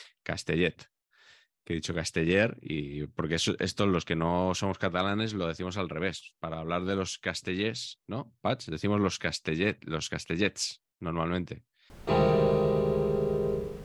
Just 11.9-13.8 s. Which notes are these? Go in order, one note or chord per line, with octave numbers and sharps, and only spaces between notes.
D2 G#2 C3 D#3 G3 G#3